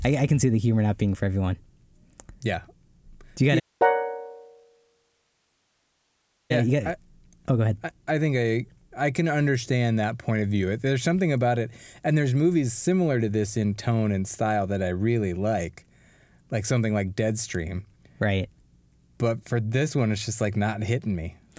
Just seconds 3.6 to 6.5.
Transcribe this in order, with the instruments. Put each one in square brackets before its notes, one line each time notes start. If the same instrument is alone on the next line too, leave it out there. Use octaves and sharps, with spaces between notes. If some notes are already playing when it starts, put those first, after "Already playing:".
[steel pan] A#4 C#5 D5 F#5 A#5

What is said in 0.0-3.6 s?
I, I I can see the humor not being for everyone. Yeah. Do you gotta?